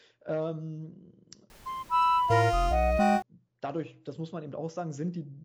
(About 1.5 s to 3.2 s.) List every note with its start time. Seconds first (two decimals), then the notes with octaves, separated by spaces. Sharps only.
1.66 C6
1.91 B5 E6
2.30 A2 F4 A#4
2.53 F1 D#6
2.71 B1 D#5 F#5
2.99 G#3 F#4 G5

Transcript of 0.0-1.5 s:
Ähm,